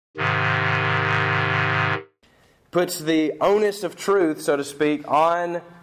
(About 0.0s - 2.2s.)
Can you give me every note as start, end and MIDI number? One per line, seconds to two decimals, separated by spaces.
0.17 1.94 44
0.17 1.94 48
0.17 1.94 51